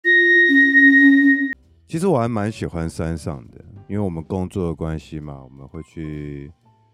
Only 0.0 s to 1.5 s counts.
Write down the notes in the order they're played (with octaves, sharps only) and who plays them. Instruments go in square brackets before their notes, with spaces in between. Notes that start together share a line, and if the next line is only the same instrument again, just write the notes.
[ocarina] F4 [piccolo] A#6
[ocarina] C#4